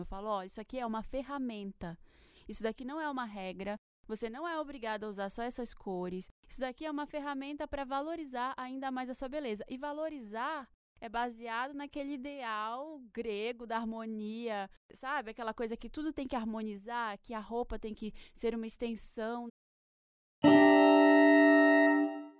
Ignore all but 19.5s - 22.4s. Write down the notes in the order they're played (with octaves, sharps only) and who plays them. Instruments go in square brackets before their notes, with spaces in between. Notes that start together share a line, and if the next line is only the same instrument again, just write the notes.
[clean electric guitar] D4 G4 [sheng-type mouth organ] E5 A#5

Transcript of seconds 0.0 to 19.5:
Eu falo, ó, isso aqui é uma ferramenta. Isso daqui não é uma regra. Você não é obrigado a usar só essas cores. Isso daqui é uma ferramenta para valorizar ainda mais a sua beleza. E valorizar é baseado naquele ideal grego da harmonia, sabe? Aquela coisa que tudo tem que harmonizar, que a roupa tem que ser uma extensão